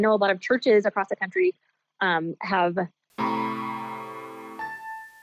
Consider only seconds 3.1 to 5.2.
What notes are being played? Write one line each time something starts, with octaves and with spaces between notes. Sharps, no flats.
A2 C3 A#5 B5 C#6
A5 A6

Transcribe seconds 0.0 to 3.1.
know a lot of churches across the country um, have